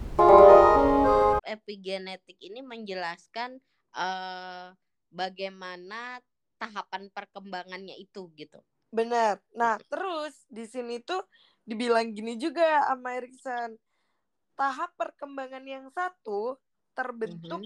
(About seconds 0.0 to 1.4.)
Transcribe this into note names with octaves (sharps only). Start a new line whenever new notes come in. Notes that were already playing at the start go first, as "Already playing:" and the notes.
G#3 F4
G3
G#3
A#4 D#5
C#4
G#4 C5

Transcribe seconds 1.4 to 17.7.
epigenetik ini menjelaskan uh, bagaimana tahapan perkembangannya itu gitu. Benar. Nah, terus di sini tuh dibilang gini juga sama Erikson tahap perkembangan yang satu terbentuk